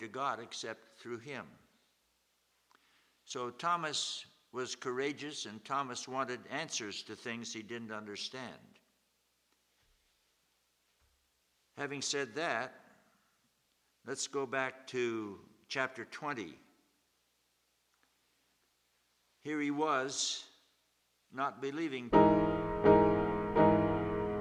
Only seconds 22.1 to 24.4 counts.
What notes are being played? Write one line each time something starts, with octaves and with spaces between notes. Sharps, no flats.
G#2 E3 G#3 D#4 A#4
G#2 E3 G#3 D#4 A#4
G#2 E3 G#3 D#4 A#4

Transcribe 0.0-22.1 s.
to God except through him. So Thomas was courageous and Thomas wanted answers to things he didn't understand. Having said that, let's go back to chapter 20. Here he was, not believing